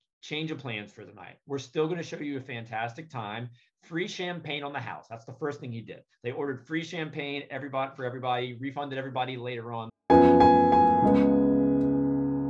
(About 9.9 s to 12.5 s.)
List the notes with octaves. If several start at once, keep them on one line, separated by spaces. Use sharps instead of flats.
F#2 F3 B3 G#5
G#5
G#5
C#2 C#3 G#3 B3